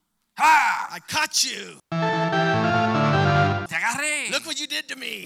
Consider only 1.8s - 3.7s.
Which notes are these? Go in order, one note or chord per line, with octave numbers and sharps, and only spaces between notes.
E3
A4
E3
E3 G4
A2
F4
A2
D3 E4
G2 G4
F4
G2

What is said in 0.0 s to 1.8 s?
Ha! I caught you.